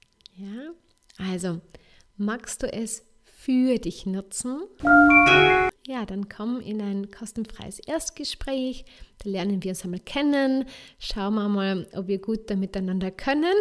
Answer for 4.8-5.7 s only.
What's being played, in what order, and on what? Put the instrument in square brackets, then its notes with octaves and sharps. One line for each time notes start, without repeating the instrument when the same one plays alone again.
[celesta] D4 F5 F6
C#6 D7
[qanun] F#4 G#4 E5
[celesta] C7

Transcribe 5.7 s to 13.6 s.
Ja, dann komm in ein kostenfreies Erstgespräch. Da lernen wir uns einmal kennen. Schauen wir mal, ob wir gut da miteinander können.